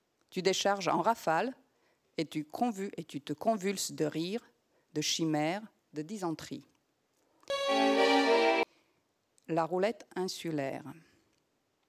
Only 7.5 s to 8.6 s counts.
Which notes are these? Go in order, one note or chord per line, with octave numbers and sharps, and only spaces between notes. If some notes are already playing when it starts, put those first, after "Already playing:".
Already playing: C#5
A3 C#4 G4
C#4 G4 A#4 D5
A#3 E4 G4 A#4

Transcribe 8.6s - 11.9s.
La roulette insulaire.